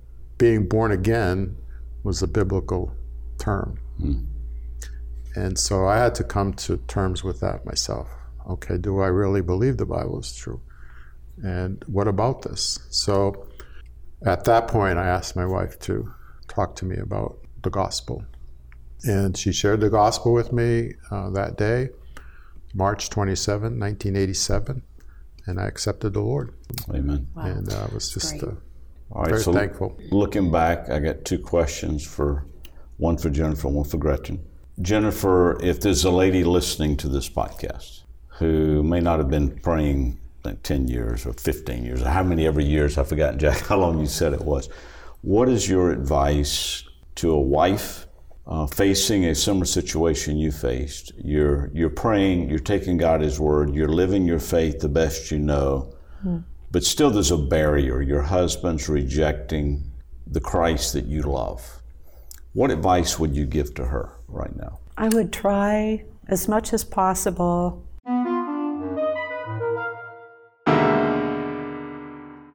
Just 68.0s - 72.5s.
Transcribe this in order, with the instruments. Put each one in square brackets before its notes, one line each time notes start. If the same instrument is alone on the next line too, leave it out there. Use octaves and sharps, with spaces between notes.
[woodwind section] B3
F4
D4
F#2
D#5
B5
B4
A2
A#4
F5
[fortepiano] D#2 B2 D3 G#3 A#3 E5